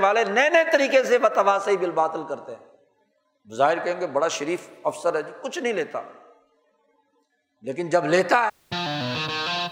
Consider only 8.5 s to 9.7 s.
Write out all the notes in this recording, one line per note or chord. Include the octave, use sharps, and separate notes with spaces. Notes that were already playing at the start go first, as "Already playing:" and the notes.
F3
D3
B2
D#3
D#3
F3